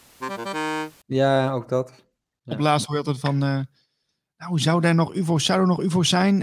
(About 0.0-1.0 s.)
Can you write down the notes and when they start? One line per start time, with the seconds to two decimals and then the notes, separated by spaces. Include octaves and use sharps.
0.22 C3
0.29 G3
0.37 A#2
0.45 G3
0.53 D#3